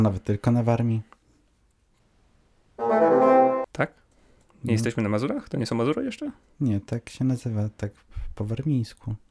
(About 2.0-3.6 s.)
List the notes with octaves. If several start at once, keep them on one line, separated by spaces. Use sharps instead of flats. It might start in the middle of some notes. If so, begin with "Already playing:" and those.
A#2
A3
E3
C3
C4